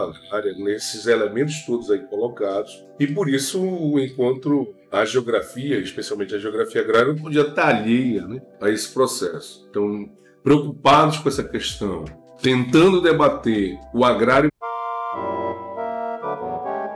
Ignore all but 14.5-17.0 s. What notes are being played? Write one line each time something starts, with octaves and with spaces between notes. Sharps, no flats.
A#4 F5 C6 D6
F#2 A#2 G3 E4 E5
A#3 A#4 E5
D3 F#3 A3 B4 D6
E2 A2 F#3 B3
G#3 A3 C#4 G4 C#5